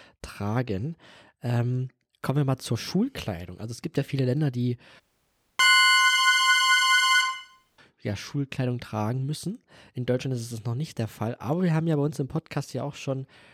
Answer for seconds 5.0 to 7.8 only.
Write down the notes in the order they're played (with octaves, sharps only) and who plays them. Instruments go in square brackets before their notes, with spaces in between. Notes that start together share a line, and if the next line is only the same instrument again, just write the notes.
[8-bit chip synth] C6 F#6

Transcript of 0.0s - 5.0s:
tragen. Ähm, kommen wir mal zur Schulkleidung. Also es gibt ja viele Länder, die